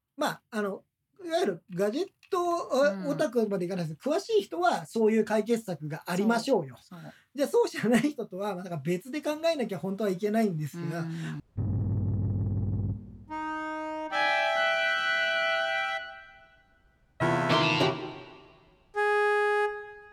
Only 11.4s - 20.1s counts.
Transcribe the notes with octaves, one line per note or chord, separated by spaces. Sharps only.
A1 G2 A#2
D#4
D5 E5 G5 G#5
F#6
E2 A2 C3 E3 F4 E5
D#3 E3 A#3 E4 A#4 C6
A5 B5
E4 F#4 G4 C#5
G#4